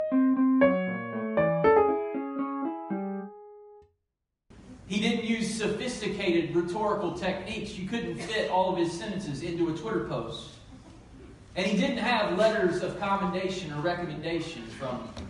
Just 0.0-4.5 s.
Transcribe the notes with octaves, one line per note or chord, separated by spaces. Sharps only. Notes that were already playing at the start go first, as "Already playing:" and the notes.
Already playing: D#5
C4
C4
F#3 C#5
A#2
A3
E3 D5
C#4 A4
G#4
E4
C#4
C#4
E4
G3